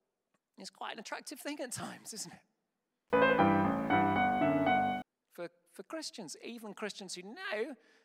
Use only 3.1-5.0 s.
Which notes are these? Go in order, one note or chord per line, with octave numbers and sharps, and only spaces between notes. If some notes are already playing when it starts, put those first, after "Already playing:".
A1 B4
C5
B4
G2 E3 G3 G5
A1
G2 E3 G3 F#5
G1 F#5
F#2 D3 E5
G1 F#5